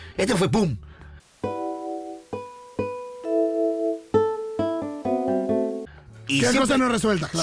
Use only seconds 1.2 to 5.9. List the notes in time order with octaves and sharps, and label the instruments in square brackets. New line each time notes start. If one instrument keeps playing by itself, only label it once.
[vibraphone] E4 G4 D5 F#5 [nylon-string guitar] B4
[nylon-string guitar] B4
B4
[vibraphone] E4 A4 E5
[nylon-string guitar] A4
E4
D4
[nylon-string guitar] B3 [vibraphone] C4 F#4 C5 E5
[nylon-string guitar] G3
A3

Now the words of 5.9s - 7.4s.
Y Quedan cosas no resueltas, claro.